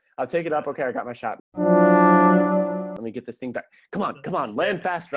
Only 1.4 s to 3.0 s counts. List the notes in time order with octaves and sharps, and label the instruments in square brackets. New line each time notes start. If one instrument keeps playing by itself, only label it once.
[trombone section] F3 D4 E4 [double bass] F#3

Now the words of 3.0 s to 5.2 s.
Let me get this thing back. Come on, come on, land faster.